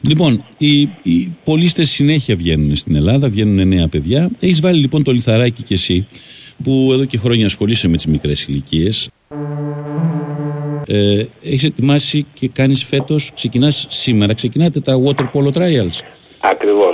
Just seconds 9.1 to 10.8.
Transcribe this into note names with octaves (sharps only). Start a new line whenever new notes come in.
D3
D3
E3
D3
D3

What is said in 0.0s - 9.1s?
Λοιπόν, οι, οι πολίστες συνέχεια βγαίνουν στην Ελλάδα, βγαίνουν νέα παιδιά. Έχεις βάλει λοιπόν το λιθαράκι κι εσύ, που εδώ και χρόνια ασχολείσαι με τις μικρές ηλικίες.